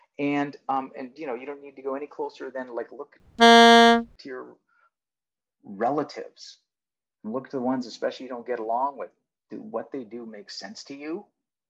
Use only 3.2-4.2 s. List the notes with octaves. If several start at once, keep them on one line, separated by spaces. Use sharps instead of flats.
A#3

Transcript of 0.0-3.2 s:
And um, and you know, you don't need to go any closer than like look